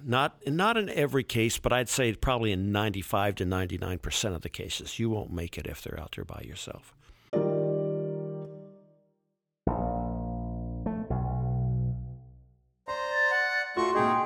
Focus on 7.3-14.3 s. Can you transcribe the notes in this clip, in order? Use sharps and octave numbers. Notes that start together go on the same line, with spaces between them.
D#3 G3 F4 A#4 D5
A#1
A3
B1
C5 D5 A#5 C6
A6
F#5
A3 F4 F#4 C6 C#6
A#2 G#3 D#4 G#4 G5